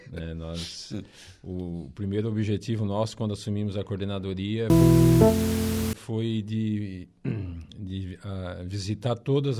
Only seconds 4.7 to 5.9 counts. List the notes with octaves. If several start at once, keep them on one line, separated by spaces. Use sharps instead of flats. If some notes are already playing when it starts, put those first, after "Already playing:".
Already playing: B1 B2 E3 E4
B2
B2
F2 A3 A4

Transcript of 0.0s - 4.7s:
É, nós, o primeiro objetivo nosso quando assumimos a coordenadoria